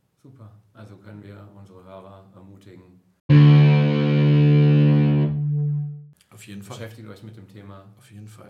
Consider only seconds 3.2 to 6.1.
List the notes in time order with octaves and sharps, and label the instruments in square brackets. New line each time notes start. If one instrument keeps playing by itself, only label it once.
[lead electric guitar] D2 [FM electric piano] D3